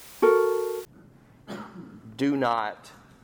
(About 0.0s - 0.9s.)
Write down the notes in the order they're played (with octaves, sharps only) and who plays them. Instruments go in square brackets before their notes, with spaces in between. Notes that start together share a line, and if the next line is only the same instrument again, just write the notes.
[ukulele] F#4 A4 A#4